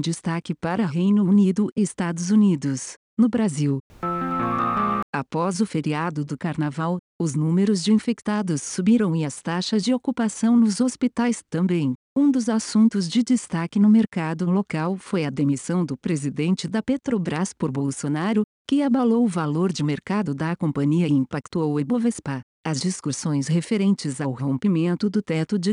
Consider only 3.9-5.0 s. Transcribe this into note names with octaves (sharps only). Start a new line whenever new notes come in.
F3 E6
C4
E6
A#2 C#6
D6
A#2 D#6
G#3 D6